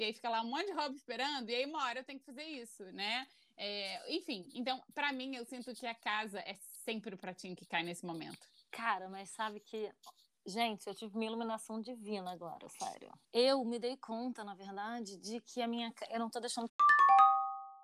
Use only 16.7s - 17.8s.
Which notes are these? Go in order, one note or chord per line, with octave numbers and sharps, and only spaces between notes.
D6
A6
C#6
G5
D#6